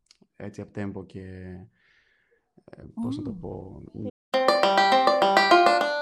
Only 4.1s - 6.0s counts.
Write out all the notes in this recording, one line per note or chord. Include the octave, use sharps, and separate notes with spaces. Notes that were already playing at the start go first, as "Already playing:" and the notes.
C4
D5
G3
G4
C4
D5
G3
G4
F4
D4
D4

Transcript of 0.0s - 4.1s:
έτσι uptempo και ε, πώς να το πω, ναι.